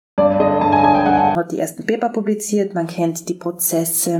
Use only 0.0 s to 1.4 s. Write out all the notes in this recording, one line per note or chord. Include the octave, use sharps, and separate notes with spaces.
G2 D5
D3 D#5
G2 A5
G#5
D3 G#5
G5
G2 F#5
F#5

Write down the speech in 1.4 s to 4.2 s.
hat die ersten Paper publiziert, man kennt die Prozesse,